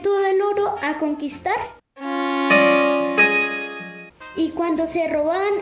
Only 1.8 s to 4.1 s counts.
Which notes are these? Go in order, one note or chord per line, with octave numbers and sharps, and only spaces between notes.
C#4 F4
D5 D#5 D6
G#4 D#5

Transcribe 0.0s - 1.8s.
todo el oro, a conquistar,